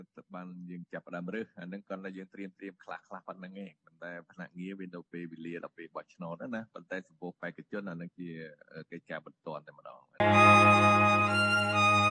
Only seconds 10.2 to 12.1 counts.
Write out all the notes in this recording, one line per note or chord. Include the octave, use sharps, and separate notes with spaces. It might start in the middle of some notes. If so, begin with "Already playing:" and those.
Already playing: G#2 F3 G#3
D#6
D#6
G#2 G#3 F6
D#6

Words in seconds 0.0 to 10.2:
បានយើងចាប់ផ្ដើមរើសអានឹងគាត់តែយើងត្រៀមត្រៀមខ្លះខ្លះប៉ុណ្្នឹងឯងប៉ុន្តែភ្នាក់ងារវានៅពេលវេលាដល់ពេលបោះឆ្នោតណាប៉ុន្តែសម្ពោធបេក្ខជនអានឹងជាកិច្ចការបន្ទាន់តែម្ដង